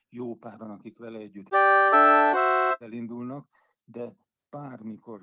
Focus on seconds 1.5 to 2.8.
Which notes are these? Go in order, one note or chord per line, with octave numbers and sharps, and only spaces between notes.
G4 D5 G5
D4 A4 E5 G5
F#4 C5 E5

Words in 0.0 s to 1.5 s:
jó páran, akik vele együtt